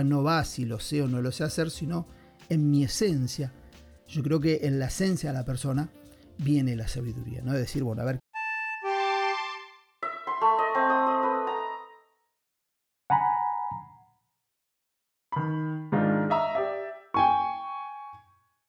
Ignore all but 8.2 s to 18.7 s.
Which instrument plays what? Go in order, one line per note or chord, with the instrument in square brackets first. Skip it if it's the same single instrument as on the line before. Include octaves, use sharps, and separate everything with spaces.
[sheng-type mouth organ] A5
[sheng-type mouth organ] G4 [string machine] A5 C6 D6
[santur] E5
C6
A3
D#5
C4
D#6
D#5
B4
A#5
[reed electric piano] F#5 G#5 A#5 B5
[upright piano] D#3 B5
G#2 D#3 G#3 D4 D#4 F4
D#5 E5 A#5
G4 D5 E5
G5 G#5 C#6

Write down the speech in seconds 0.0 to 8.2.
no va si lo sé o no lo sé hacer, sino en mi esencia yo creo que en la esencia de la persona viene la sabiduría, ¿no? Es decir, bueno, a ver